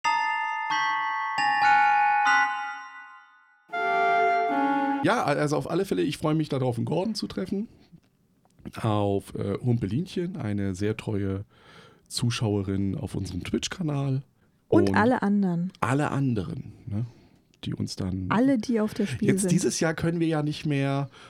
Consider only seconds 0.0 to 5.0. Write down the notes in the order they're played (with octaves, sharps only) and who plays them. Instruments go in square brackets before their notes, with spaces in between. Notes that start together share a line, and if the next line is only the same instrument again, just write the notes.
[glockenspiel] A5 A#5 D#6 A6 C7 F7
A5 C#6 G6 B6 F#7
G#5 A6 A#6 F7
G#5 A5 F6 F#6 C#7 D#7
C6 D#6 F6 F#6 B6 F7
[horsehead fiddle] G4 A4 [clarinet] F5
[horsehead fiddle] C#4 [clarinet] D4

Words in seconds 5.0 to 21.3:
Ja, also auf alle Fälle, ich freue mich darauf, einen Gordon zu treffen. Auf äh, Humpelinchen, eine sehr treue Zuschauerin auf unserem Twitch-Kanal. Und, alle anderen. alle anderen, ne, die uns dann. Alle, die auf der Spiel Jetzt sind. dieses Jahr können wir ja nicht mehr